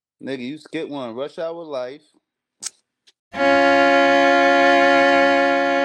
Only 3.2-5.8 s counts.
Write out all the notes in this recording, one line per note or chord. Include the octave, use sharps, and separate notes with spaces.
C#4 F4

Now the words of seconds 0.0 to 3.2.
Nigga, you skip one. Rush Hour Life.